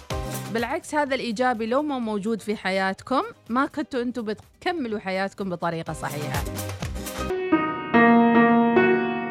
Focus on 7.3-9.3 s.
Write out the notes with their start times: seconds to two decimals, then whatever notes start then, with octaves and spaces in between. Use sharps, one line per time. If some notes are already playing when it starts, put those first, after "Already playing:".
Already playing: F#4
7.52 D#4
7.94 A#3
8.35 A#3
8.76 F#4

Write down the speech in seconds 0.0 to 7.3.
بالعكس هذا الإيجابي لو ما موجود في حياتكم ما كنتوا أنتم بتكملوا حياتكم بطريقة صحيحة.